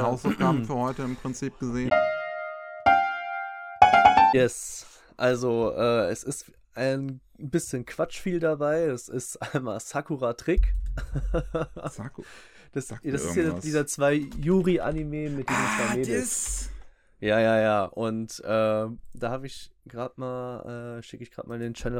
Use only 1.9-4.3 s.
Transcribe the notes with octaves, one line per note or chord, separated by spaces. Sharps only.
D#5 F5
F5 G5
F#5 G#5
F5 G5
F#5 G#5
G5 A5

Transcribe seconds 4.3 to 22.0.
Yes. Also, äh, es ist ein bisschen Quatsch viel dabei. Es ist einmal Sakura Trick. Saku. Das, das ist hier irgendwas. dieser zwei Yuri-Anime mit diesen Ah, zwei Mädels. das. Ja, ja, ja. Und äh, da habe ich gerade mal, äh, schicke ich gerade mal in den Channel